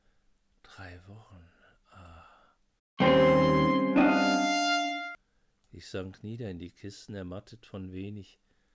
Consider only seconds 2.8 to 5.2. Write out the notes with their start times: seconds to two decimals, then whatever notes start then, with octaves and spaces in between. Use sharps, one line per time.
3.00 D#2 G3 C4 C#4 C5 C6
3.96 D4 D#5 F5 F#5